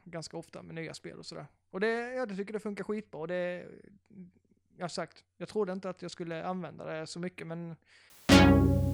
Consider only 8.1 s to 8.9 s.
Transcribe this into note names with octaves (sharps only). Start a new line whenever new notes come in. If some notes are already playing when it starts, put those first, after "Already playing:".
C2 F#2 C#4